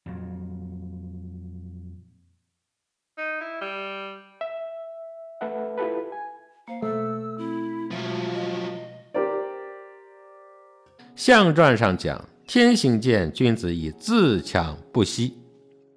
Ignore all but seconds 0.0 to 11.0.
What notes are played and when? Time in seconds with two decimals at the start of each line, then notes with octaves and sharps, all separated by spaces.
0.06 F2 A#2 F#3
3.18 D#4
3.41 E4
3.61 G3
4.41 E5
5.41 A3 A4 B4 E5 F#5
5.78 E4 F4 G4 A4 B4
6.12 G#5
6.68 A#3 C5 F5
6.82 B2 A3 E6
7.38 C4 E4
7.91 B2 F3 F#3 G#3 E5
8.34 D#5
9.14 G4 A#4 C5 D5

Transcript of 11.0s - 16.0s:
象传上讲，天行健，君子以自强不息。